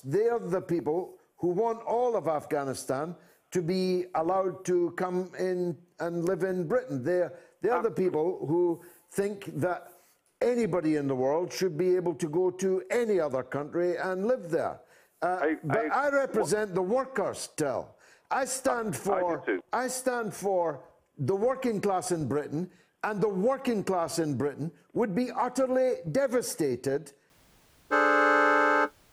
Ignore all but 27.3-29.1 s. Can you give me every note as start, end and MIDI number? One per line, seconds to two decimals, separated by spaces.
27.91 28.84 62
27.91 28.84 68
27.91 28.84 69
27.91 28.84 72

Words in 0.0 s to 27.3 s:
They're the people who want all of Afghanistan to be allowed to come in and live in Britain. They're, they're the people who think that anybody in the world should be able to go to any other country and live there. Uh, but I, represent the workers, Tell. I stand for I, I stand for the working class in Britain, and the working class in Britain would be utterly devastated